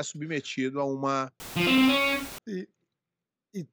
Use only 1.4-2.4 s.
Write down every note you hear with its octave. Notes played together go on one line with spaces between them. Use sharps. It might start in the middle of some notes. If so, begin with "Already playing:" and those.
F3
C4
C4
C#4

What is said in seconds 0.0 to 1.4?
submetido a uma.